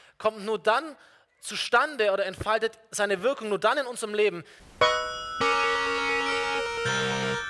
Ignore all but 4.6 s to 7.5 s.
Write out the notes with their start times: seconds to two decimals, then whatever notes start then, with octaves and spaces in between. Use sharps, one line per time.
4.81 B4 D#5 C#6 E6 F#6
5.41 C#4 A#4 D6 F6 C#7
6.26 D6 F6 D7
6.85 C2 G6 A6 G7